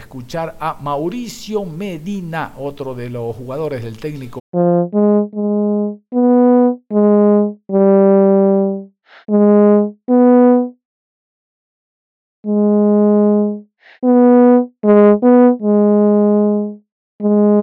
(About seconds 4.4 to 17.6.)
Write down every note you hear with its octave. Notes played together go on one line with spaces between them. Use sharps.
F3
G#3
G#3
B3
G#3
G3
G#3
B3
G#3
B3
G#3
B3
G#3
G#3